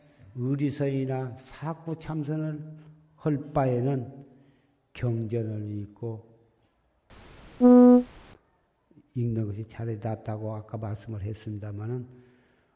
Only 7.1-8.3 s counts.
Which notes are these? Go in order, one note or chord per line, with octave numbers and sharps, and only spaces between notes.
B3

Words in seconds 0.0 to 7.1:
의리서이나 사구 참선을 할 바에는 경전을 읽고